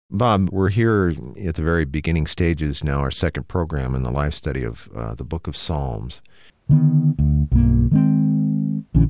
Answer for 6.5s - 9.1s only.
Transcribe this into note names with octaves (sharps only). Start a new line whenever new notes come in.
D3 D#3 B3
D2
B1 G2 A#3
D#3 G#3 C4
A#1 D3 E3 C#4